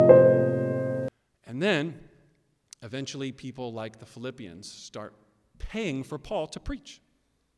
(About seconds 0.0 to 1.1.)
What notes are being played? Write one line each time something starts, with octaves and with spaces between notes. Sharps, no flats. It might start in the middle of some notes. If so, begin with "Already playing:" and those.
Already playing: C3 F3 D#5
C5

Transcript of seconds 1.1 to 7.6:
And then, eventually, people like the Philippians start paying for Paul to preach.